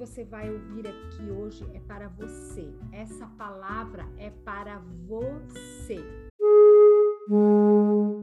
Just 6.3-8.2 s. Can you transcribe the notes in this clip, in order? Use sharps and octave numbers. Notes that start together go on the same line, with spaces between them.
G#4
G#3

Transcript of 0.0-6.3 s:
você vai ouvir aqui hoje é para você. Essa palavra é para você.